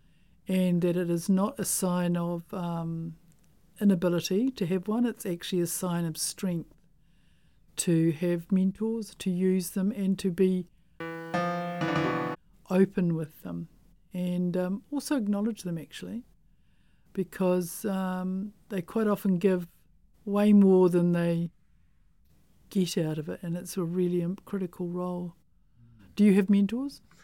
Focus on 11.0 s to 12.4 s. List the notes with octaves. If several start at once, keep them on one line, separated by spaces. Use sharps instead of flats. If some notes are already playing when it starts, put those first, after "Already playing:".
Already playing: E3
F3
E3
D3
E3
B2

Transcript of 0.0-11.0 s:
and that it is not a sign of um, inability to have one, it's actually a sign of strength to have mentors, to use them, and to be